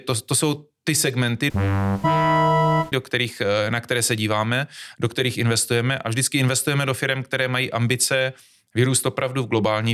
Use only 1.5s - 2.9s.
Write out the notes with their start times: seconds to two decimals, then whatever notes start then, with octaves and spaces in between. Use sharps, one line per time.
1.54 G2
2.04 D#3 E5 B5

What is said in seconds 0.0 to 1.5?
to, to jsou ty segmenty,